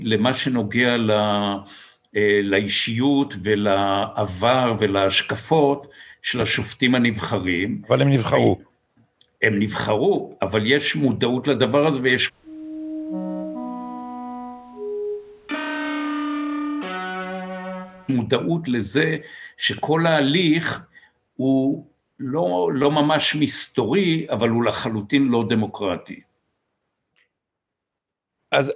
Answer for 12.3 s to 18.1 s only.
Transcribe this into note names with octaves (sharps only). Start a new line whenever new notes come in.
D#4
F#3
B3
G#4
D4 D#5
F#3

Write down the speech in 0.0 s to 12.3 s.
למה שנוגע ל... אה, לאישיות ולעבר ולהשקפות של השופטים הנבחרים. אבל הם נבחרו. הם נבחרו, אבל יש מודעות לדבר הזה ויש